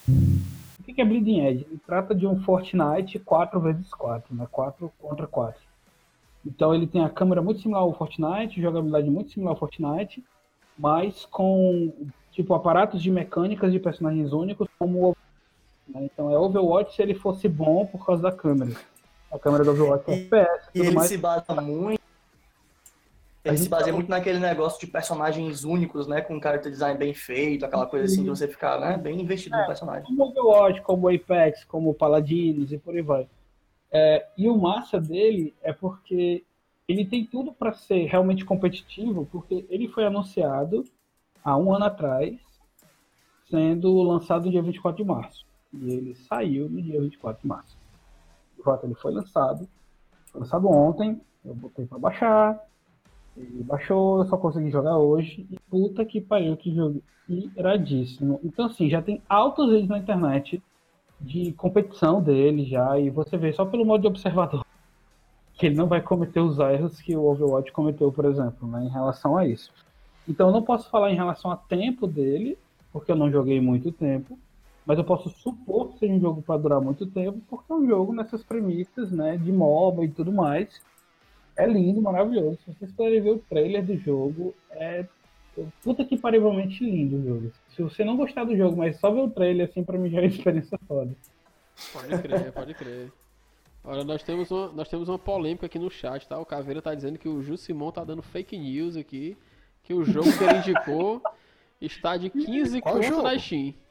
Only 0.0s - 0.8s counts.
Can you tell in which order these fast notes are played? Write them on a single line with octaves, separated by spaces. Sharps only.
C3 E3 F#2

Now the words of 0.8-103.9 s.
O que é Bleeding Edge? Ele trata de um Fortnite 4x4, né? 4 contra 4. Então ele tem a câmera muito similar ao Fortnite, jogabilidade muito similar ao Fortnite, mas com tipo aparatos de mecânicas de personagens únicos como o Overwatch, né? Então é Overwatch se ele fosse bom por causa da câmera. A câmera do Overwatch é FPS, E ele mais. se baseia muito. Ele se baseia tá- muito naquele negócio de personagens únicos, né? Com character design bem feito, aquela coisa assim de você ficar, né? Bem investido no personagem. como o Overwatch, como o Apex, como o Paladins e por aí vai. É, e o massa dele é porque ele tem tudo para ser realmente competitivo, porque ele foi anunciado há um ano atrás, sendo lançado no dia 24 de março. E ele saiu no dia 24 de março. De fato, ele foi lançado. Foi lançado ontem, eu botei para baixar. Ele baixou, eu só consegui jogar hoje. E puta que pariu, que jogo iradíssimo. Então, assim, já tem altos vídeos na internet de competição dele já. E você vê só pelo modo de observador que ele não vai cometer os erros que o Overwatch cometeu, por exemplo, né, em relação a isso. Então, eu não posso falar em relação a tempo dele, porque eu não joguei muito tempo. Mas eu posso supor que seja um jogo para durar muito tempo, porque é um jogo nessas premissas, né, de MOBA e tudo mais. É lindo, maravilhoso. Se vocês puderem ver o trailer do jogo, é puta que parivelmente lindo o jogo. Se você não gostar do jogo, mas só ver o trailer, assim, pra mim já é uma experiência foda. Pode crer, pode crer. Olha, nós temos, uma, nós temos uma polêmica aqui no chat, tá? O Caveira tá dizendo que o Ju Simon tá dando fake news aqui, que o jogo que ele indicou está de 15 Qual conto na Steam.